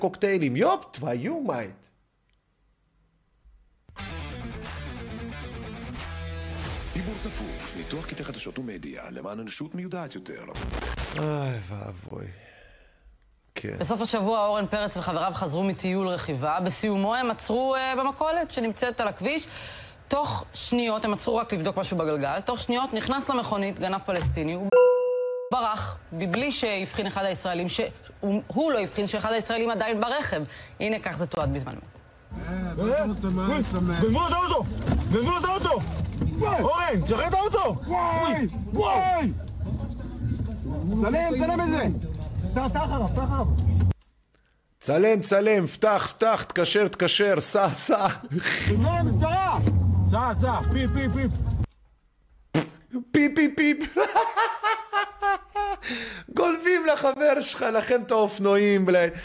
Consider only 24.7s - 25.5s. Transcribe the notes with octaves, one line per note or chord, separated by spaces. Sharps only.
B4 B5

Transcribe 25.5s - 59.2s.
ברח, מבלי שהבחין אחד הישראלים, שהוא הוא לא הבחין שאחד הישראלים עדיין ברכב. הנה, כך זה תועד בזמן אמת. גנבו את האוטו! גנבו את האוטו! אורן, תשחרר את האוטו! וואי! וואי! צלם, צלם את זה! צלם, צלם, פתח, פתח, תקשר, תקשר, סע, סע. סע, סע, פיפ, פיפ, פיפ! פיפ, פיפ, פיפ. גונבים לחבר שלך, לכם את האופנועים, בלה.